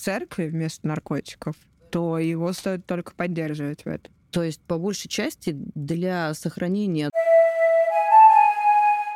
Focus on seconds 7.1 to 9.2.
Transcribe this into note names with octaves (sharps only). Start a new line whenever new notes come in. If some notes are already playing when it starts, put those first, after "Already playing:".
E5
G#5
A5
G#5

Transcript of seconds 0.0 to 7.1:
церкви вместо наркотиков, то его стоит только поддерживать в этом. То есть, по большей части, для сохранения